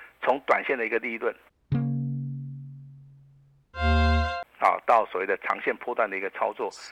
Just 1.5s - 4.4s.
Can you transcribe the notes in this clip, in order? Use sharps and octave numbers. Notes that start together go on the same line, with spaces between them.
C#3 A#3
D#2 C5 F5